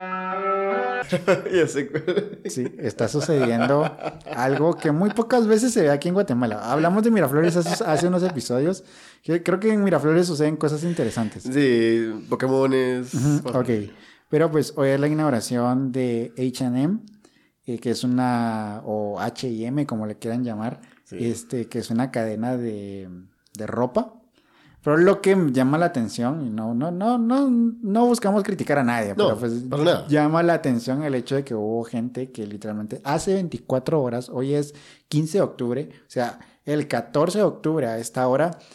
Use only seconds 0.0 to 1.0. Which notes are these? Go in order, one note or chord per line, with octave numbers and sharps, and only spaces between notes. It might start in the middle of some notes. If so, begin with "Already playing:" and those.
Already playing: F#3
E6
G3 E6
B3 E6